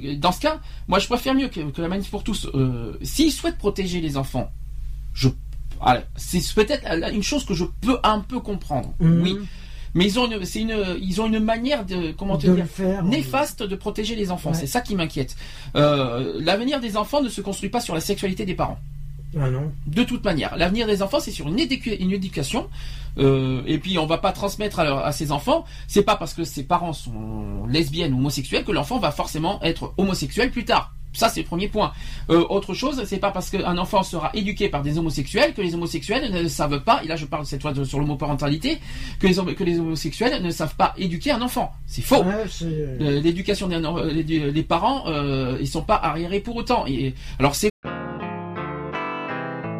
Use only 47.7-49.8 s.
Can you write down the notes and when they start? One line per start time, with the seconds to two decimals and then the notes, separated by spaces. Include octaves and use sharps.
47.85 D#2 C#3 F3 G#3
48.20 G#2 F3 G#3
48.56 D2 D3 F3 A3
48.93 D3 G3 B3 E4
49.28 C3 E3 G#3 C4
49.64 A2 E3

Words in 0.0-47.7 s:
dans ce cas, moi, je préfère mieux que, que la manif pour tous. Euh, S'ils souhaitent protéger les enfants, je, c'est peut-être une chose que je peux un peu comprendre. Mhm. Oui, mais ils ont, une, c'est une, ils ont une manière de, comment te de dire, faire. néfaste de protéger les enfants. Ouais. C'est ça qui m'inquiète. Euh, L'avenir des enfants ne se construit pas sur la sexualité des parents. Ah non. De toute manière, l'avenir des enfants, c'est sur une éducation. Euh, et puis, on va pas transmettre à, leur- à ses enfants. C'est pas parce que ses parents sont lesbiennes ou homosexuels que l'enfant va forcément être homosexuel plus tard. Ça, c'est le premier point. Euh, autre chose, c'est pas parce qu'un enfant sera éduqué par des homosexuels que les homosexuels ne savent pas. Et là, je parle cette fois de- sur l'homoparentalité que les, hom- que les homosexuels ne savent pas éduquer un enfant. C'est faux. Ouais, c'est- Euh, l'éducation des, euh, parents euh, ils sont pas arriérés pour autant et alors c'est